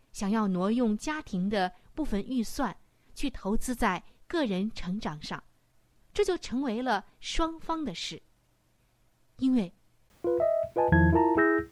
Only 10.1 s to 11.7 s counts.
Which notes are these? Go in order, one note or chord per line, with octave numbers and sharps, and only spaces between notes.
F4 B4
D#5 E5
F4 B4 D#5 G#5 A5
E2 D#3 F3 E4 A5 G#6
E4 F4 A#4 A5 A#5
E4 G#4 E6 G6 A#6